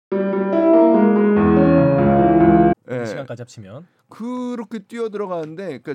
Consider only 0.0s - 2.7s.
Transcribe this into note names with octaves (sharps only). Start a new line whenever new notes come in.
G3
G3
E4
A#3
G#3
G#3
E2
C#4
C#3
C#2
E3
C#2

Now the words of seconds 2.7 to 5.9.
예. 시간까지 합치면 그렇게 뛰어 들어가는데 그러니까